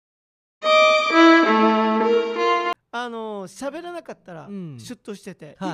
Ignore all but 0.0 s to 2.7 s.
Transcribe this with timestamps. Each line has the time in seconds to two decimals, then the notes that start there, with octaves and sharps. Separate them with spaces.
0.64 D#5 D6
1.13 E4
1.46 A3
2.03 A#4
2.38 F4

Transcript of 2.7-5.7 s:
あの喋らなかったらうん。シュッとしてて、はい。